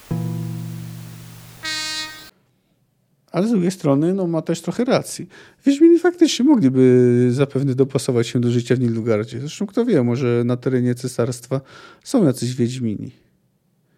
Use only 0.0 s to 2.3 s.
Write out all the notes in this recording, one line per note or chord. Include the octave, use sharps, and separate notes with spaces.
A#2 E3
D#4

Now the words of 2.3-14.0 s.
Ale z drugiej strony no, ma też trochę racji. Wiedźmini faktycznie mogliby zapewne dopasować się do życia w Nilfgaardzie. Zresztą kto wie, może na terenie cesarstwa są jacyś Wiedźmini.